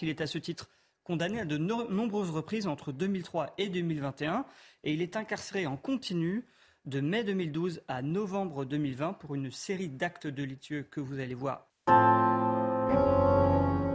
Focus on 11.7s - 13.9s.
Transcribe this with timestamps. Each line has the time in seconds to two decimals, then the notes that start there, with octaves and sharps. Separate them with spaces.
11.87 A2 F3 C4 A5
12.89 F#1 E2 C#4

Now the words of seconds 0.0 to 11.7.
Il est à ce titre condamné à de nombreuses reprises entre 2003 et 2021 et il est incarcéré en continu de mai 2012 à novembre 2020 pour une série d'actes délitueux que vous allez voir